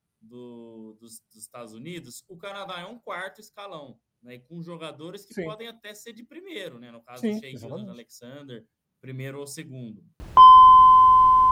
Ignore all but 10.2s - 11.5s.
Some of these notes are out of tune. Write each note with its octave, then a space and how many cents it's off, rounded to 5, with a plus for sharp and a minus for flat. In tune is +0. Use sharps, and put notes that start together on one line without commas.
C6 -35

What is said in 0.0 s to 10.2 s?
do, dos, dos, Estados Unidos, o Canadá é um quarto escalão, né? E com jogadores que Sim. podem até ser de primeiro, né? No caso Sim, do Shea Alexander, primeiro ou segundo.